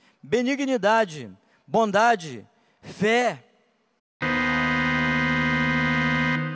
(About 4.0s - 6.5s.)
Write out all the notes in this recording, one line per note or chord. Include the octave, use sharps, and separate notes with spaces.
D#2 B3 D#4 C5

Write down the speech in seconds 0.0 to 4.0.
Benignidade. Bondade. Fé.